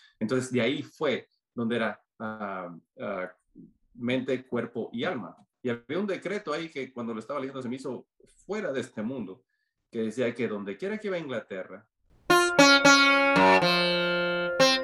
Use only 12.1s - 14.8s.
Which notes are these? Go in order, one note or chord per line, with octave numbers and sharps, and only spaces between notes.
F4
C#4
C#4
F#2
F3
C4